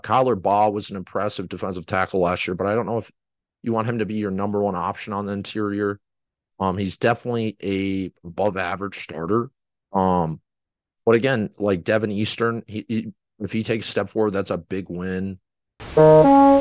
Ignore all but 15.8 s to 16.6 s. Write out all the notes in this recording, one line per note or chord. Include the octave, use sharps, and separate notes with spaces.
D#3
C#4